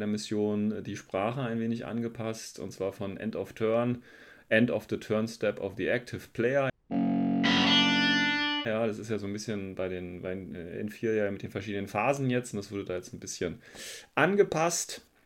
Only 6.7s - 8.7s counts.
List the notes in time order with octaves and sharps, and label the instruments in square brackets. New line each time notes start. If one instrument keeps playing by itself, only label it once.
[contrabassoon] F#1
[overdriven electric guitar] G2 B3
D4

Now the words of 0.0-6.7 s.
der Mission die Sprache ein wenig angepasst und zwar von End of Turn, End of the Turn Step of the Active Player.